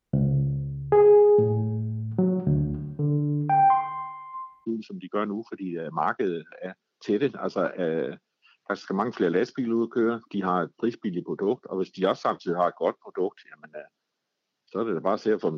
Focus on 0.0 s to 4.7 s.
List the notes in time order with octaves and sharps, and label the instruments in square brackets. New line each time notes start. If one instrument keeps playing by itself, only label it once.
[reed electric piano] C#2
G#4
A2
F#3
D2
[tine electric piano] D3
G5
C6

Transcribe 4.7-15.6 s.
ud, som de gør nu, fordi markedet er tætte. Altså, der skal mange flere lastbiler ud at køre, de har et prisbilligt produkt, og hvis de også samtidig har et godt produkt, jamen, så er det da bare at se at få dem